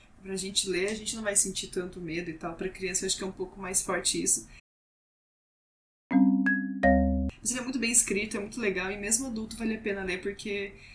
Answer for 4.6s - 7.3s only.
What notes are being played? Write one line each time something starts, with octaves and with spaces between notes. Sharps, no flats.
G3 C4 C#4
G#6
D2 G3 C4 C#5 F5 A#6